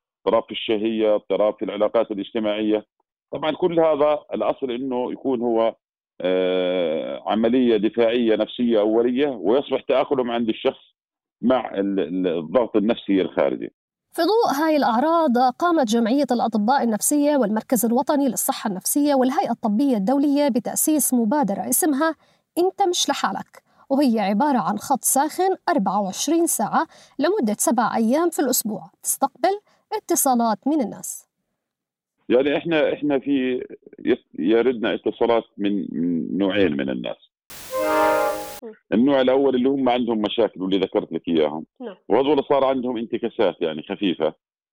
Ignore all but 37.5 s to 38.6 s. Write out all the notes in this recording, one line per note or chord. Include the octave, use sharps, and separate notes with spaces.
D#4 G#4 A#4 C5 D5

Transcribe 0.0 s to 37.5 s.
اضطراب في الشهية اضطراب في العلاقات الاجتماعية. طبعا كل هذا الأصل إنه يكون هو آه، عملية دفاعية نفسية أولية ويصبح تاقلم عند الشخص مع الضغط النفسي الخارجي. في ضوء هاي الأعراض قامت جمعية الأطباء النفسية والمركز الوطني للصحة النفسية والهيئة الطبية الدولية بتأسيس مبادرة اسمها أنت مش لحالك وهي عبارة عن خط ساخن 24 ساعة لمدة سبع أيام في الأسبوع تستقبل اتصالات من الناس. يعني إحنا إحنا في يردنا اتصالات من نوعين من الناس.